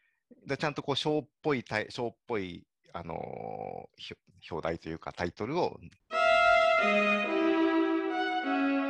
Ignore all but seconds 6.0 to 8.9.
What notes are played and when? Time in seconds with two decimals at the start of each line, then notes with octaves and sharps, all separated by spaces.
6.12 E5 F5
6.80 G#3 D#5
7.26 E4 G4
8.10 F#5
8.43 C#4 E5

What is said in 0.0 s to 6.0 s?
でちゃんとこう章っぽいタイ、章っぽい、あのー表題というかタイトルを、